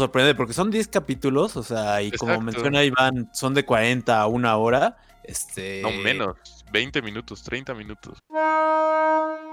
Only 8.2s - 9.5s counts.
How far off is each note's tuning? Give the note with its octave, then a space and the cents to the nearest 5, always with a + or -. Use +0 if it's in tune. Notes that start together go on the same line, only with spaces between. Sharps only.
D#4 +15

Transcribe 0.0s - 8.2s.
sorprende, porque son 10 capítulos, o sea, y como menciona Iván, son de 40 a una hora. Este... No, menos. 20 minutos, 30 minutos,